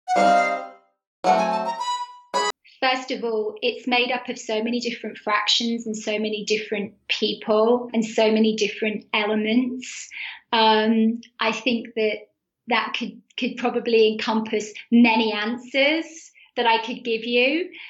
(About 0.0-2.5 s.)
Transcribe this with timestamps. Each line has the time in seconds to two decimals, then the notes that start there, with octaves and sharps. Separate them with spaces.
0.08 F#5
0.15 G3 C4 D#4 F5
1.24 F#3 A3 C4 F#5
1.38 G#5
1.52 A5
1.66 A#5
1.79 B5
2.34 G#4 C#5 B5